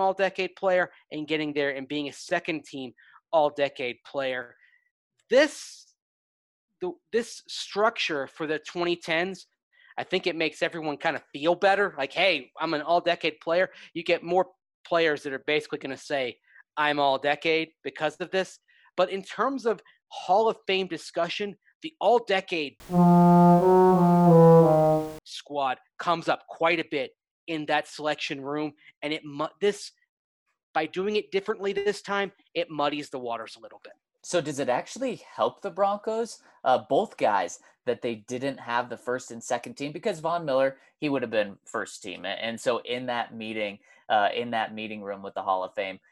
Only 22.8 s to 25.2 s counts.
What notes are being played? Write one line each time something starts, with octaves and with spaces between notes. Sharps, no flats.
F3
F#3
F3
E3
D#3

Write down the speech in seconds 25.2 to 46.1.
squad comes up quite a bit in that selection room. And it this by doing it differently this time, it muddies the waters a little bit. So does it actually help the Broncos, uh, both guys, that they didn't have the first and second team? Because Von Miller, he would have been first team, and so in that meeting, uh, in that meeting room with the Hall of Fame,